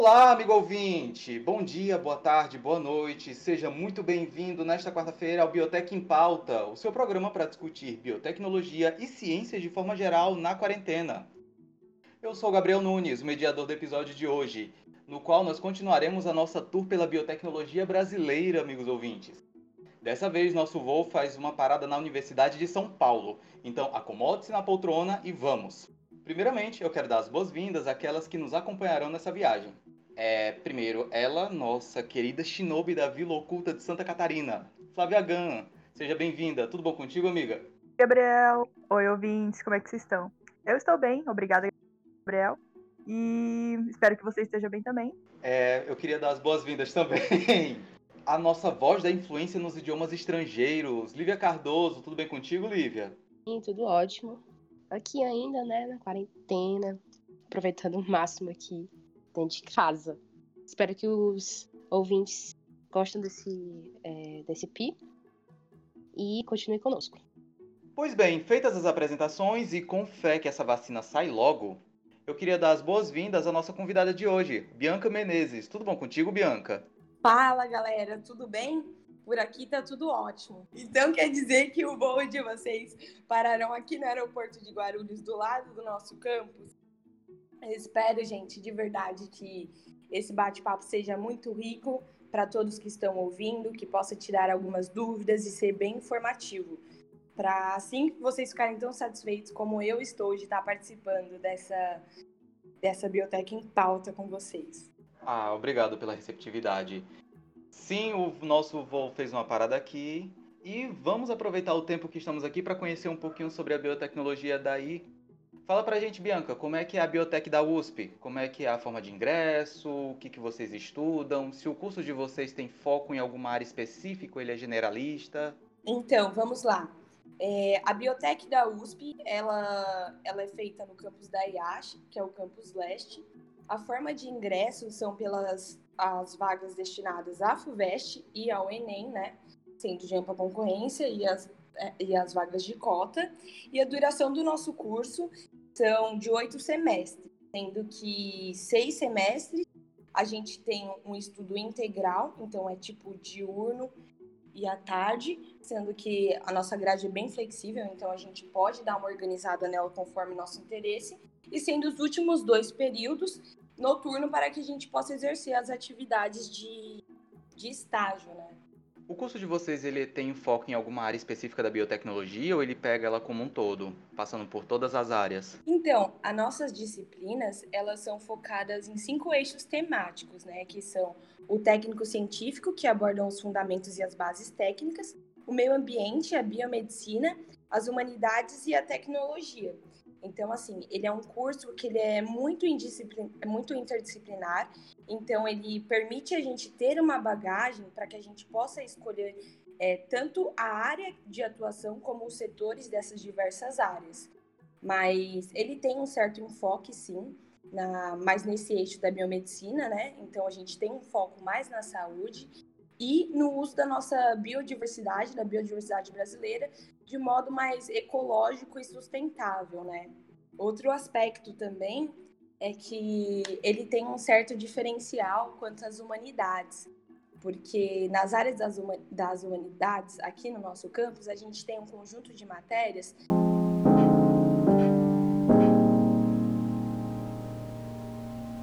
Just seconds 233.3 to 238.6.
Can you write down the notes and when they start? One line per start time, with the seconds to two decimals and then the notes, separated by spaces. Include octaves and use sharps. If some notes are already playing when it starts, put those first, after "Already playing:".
Already playing: F3 G#3 C4
233.85 D3 F3 G#3 C4 D#4
234.67 D3 G3 D4 G4
235.48 A#2 G3 C4 D#4 G#4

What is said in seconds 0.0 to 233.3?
Olá, amigo ouvinte! Bom dia, boa tarde, boa noite. Seja muito bem-vindo nesta quarta-feira ao Biotech em Pauta, o seu programa para discutir biotecnologia e ciências de forma geral na quarentena. Eu sou Gabriel Nunes, o mediador do episódio de hoje, no qual nós continuaremos a nossa tour pela biotecnologia brasileira, amigos ouvintes. Dessa vez, nosso voo faz uma parada na Universidade de São Paulo, então acomode-se na poltrona e vamos! Primeiramente, eu quero dar as boas-vindas àquelas que nos acompanharão nessa viagem. É, primeiro, ela, nossa querida Shinobi da Vila Oculta de Santa Catarina, Flávia Gan. Seja bem-vinda. Tudo bom contigo, amiga? Gabriel, oi ouvintes, como é que vocês estão? Eu estou bem, obrigada, Gabriel. E espero que você esteja bem também. É, eu queria dar as boas-vindas também. A nossa voz da influência nos idiomas estrangeiros. Lívia Cardoso, tudo bem contigo, Lívia? Sim, tudo ótimo aqui ainda, né, na quarentena, aproveitando o máximo aqui dentro de casa. Espero que os ouvintes gostem desse, é, desse pi e continuem conosco. Pois bem, feitas as apresentações e com fé que essa vacina sai logo, eu queria dar as boas-vindas à nossa convidada de hoje, Bianca Menezes. Tudo bom contigo, Bianca? Fala, galera, tudo bem? Por aqui tá tudo ótimo. Então quer dizer que o voo de vocês pararão aqui no aeroporto de Guarulhos, do lado do nosso campus? Eu espero, gente, de verdade que esse bate-papo seja muito rico para todos que estão ouvindo, que possa tirar algumas dúvidas e ser bem informativo. Para assim vocês ficarem tão satisfeitos como eu estou de estar participando dessa, dessa biblioteca em pauta com vocês. Ah, obrigado pela receptividade. Sim, o nosso voo fez uma parada aqui e vamos aproveitar o tempo que estamos aqui para conhecer um pouquinho sobre a biotecnologia daí. Fala pra gente, Bianca, como é que é a biotec da USP? Como é que é a forma de ingresso? O que, que vocês estudam? Se o curso de vocês tem foco em alguma área específica, ele é generalista? Então, vamos lá. É, a biotec da USP, ela, ela é feita no campus da IASH, que é o campus leste. A forma de ingresso são pelas as vagas destinadas à FUVEST e ao Enem, né? Sendo de ampla concorrência e as, é, e as vagas de cota. E a duração do nosso curso são de oito semestres, sendo que seis semestres a gente tem um estudo integral, então é tipo diurno e à tarde, sendo que a nossa grade é bem flexível, então a gente pode dar uma organizada nela conforme nosso interesse, e sendo os últimos dois períodos noturno para que a gente possa exercer as atividades de, de estágio, né? O curso de vocês ele tem foco em alguma área específica da biotecnologia ou ele pega ela como um todo, passando por todas as áreas? Então, as nossas disciplinas elas são focadas em cinco eixos temáticos, né, que são o técnico científico que abordam os fundamentos e as bases técnicas, o meio ambiente, a biomedicina, as humanidades e a tecnologia. Então, assim, ele é um curso que ele é muito, é muito interdisciplinar, então ele permite a gente ter uma bagagem para que a gente possa escolher é, tanto a área de atuação como os setores dessas diversas áreas. Mas ele tem um certo enfoque, sim, na, mais nesse eixo da biomedicina, né? Então a gente tem um foco mais na saúde e no uso da nossa biodiversidade, da biodiversidade brasileira, de modo mais ecológico e sustentável, né? Outro aspecto também é que ele tem um certo diferencial quanto às humanidades, porque nas áreas das, das humanidades, aqui no nosso campus, a gente tem um conjunto de matérias